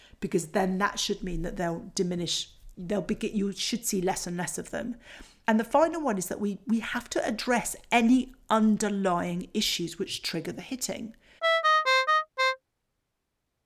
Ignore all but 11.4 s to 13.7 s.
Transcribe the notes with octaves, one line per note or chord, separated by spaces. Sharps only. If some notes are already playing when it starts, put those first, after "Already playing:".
E5
D#5
C5
D#5
C5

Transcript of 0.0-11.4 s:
because then that should mean that they'll diminish, they'll be, you should see less and less of them. And the final one is that we, we have to address any underlying issues which trigger the hitting.